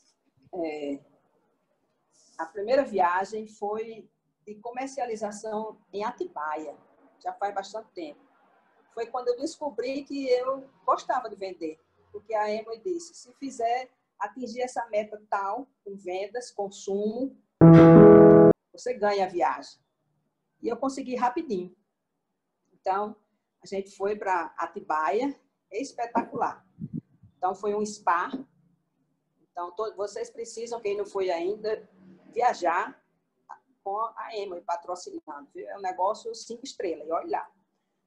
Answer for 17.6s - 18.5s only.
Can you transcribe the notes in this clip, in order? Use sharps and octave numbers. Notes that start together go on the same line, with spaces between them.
E3
E3
G#3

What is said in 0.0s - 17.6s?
é, a primeira viagem foi de comercialização em Atibaia, já faz bastante tempo. Foi quando eu descobri que eu gostava de vender, porque a Emma disse: se fizer atingir essa meta tal, com vendas, consumo,